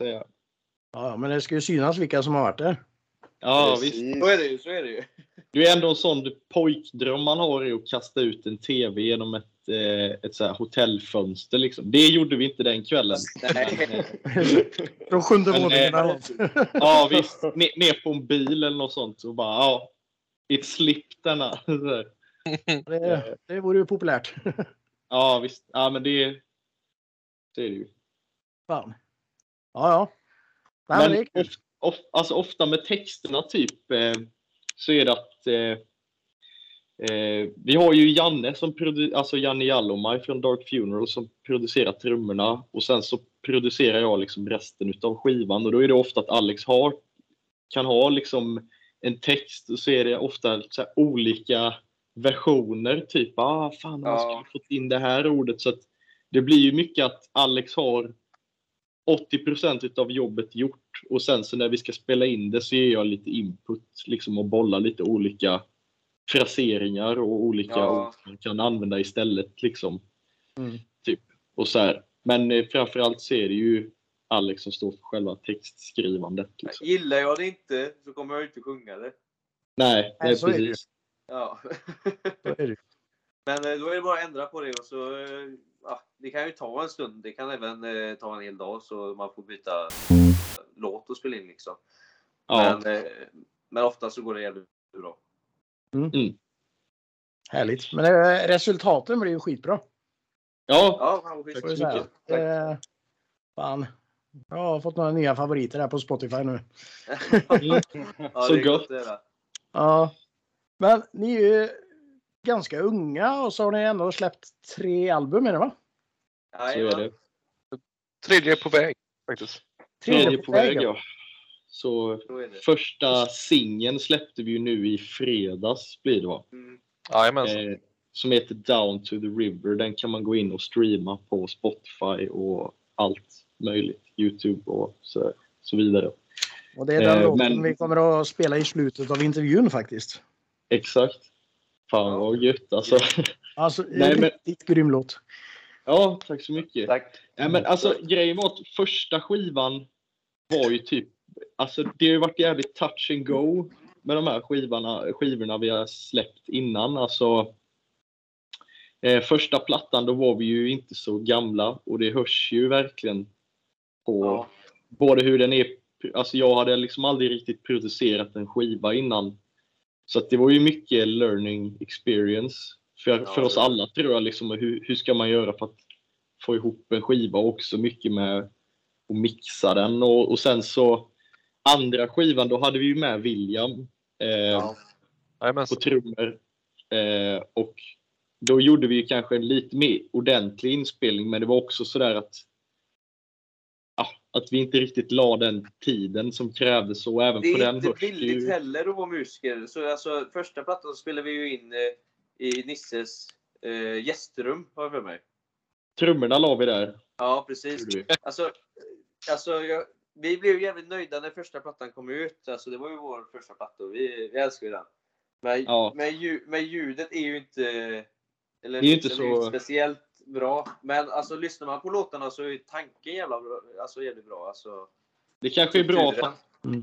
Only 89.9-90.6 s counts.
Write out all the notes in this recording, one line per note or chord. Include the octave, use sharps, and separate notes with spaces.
F2